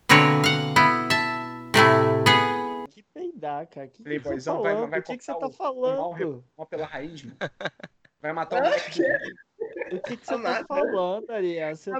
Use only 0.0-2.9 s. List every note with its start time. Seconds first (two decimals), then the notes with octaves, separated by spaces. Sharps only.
0.09 B2 D3 A#3 C4 B4 C#5
0.44 F5 F#5
0.76 B3 E4
1.10 E5 A5
1.74 A2 C3 A3 E4
2.26 B3 G#4